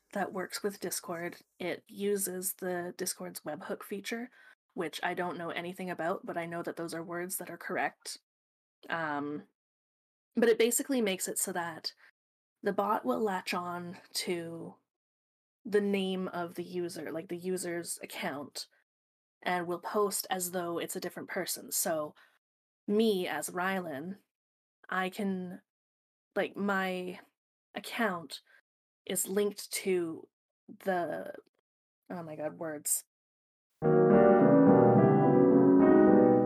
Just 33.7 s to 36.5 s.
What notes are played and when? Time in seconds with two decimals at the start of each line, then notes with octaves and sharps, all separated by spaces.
33.82 D#3 F#3 A#3
34.10 G3 A#3 D4 F#4
34.39 C#3 E3 A3 D4
34.67 B2 G3 A#3 D4
34.95 D3 G3 C4 E4 G4
35.22 C#3 F#3 B3 E4
35.51 C#3 F#3 A3
35.79 G#3 C4 D#4 F#4
36.07 B2 G3 B3 D#4